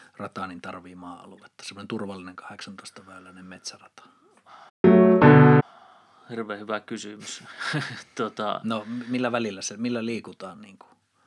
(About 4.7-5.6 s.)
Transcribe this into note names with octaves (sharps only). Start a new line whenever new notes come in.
F#3 A3
B2 D3